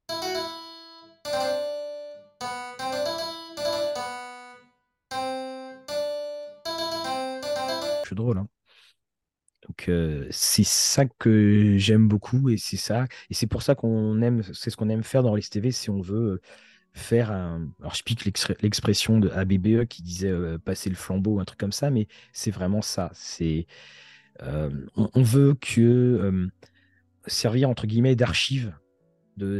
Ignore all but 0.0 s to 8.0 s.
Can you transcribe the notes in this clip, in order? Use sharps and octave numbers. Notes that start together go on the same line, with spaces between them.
E4
F#4
E4
D4
C4
D4
B3
C4
D4
E4
E4
D4
E4
D4
B3
C4
D4
E4
E4
E4
C4
D4
C4
E4
D4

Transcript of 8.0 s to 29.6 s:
jeu de rôle. Hein. Donc euh, c'est ça que j'aime beaucoup et c'est ça et c'est pour ça qu'on aime c'est ce qu'on aime faire dans les TV si on veut faire un alors je pique l'expression de ABBE qui disait euh, passer le flambeau un truc comme ça mais c'est vraiment ça c'est euh, on, veut que servir entre guillemets d'archive de